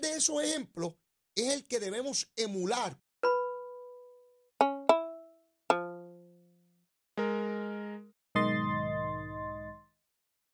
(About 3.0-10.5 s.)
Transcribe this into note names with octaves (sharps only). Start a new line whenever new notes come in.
B4 B5
C#4
E4
F3
G#3 A#4
B1 G#2 D#3 D#5 C6 A6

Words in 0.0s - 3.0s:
de esos ejemplos es el que debemos emular